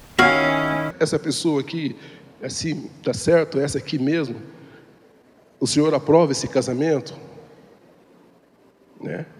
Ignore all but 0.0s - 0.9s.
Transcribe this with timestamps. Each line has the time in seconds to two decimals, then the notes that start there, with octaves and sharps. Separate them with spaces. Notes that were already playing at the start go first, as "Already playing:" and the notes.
0.19 D#3 C#4 E4 F#4 F5